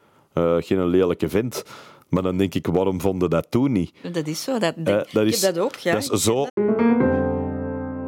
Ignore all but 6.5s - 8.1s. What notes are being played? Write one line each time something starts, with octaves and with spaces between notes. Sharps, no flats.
G#3
A3
A#3
B3
F2 D3 G3 C4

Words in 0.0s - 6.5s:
eh, geen lelijke vent. Maar dan denk ik, waarom vonden dat toen niet? Dat is zo. Dat, Eh, denk, dat ik is, heb dat ook, ja. dat is zo dat.